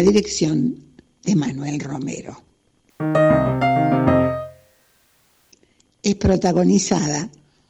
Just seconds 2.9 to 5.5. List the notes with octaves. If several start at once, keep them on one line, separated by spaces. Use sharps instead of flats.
D#3
D#3 D#5
C2
C3
C3 F5
D#3
C3
F2 D#5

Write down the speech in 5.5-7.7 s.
Es protagonizada